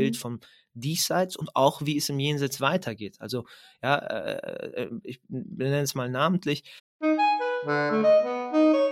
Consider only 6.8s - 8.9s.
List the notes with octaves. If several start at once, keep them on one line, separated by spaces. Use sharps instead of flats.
D#4
G#5
B4
D3
A3
D#5
B3
D#4
C#5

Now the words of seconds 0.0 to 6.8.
Bild vom Diesseits und auch, wie es im Jenseits weitergeht. Also, ja, äh, äh ich nenne es mal namentlich,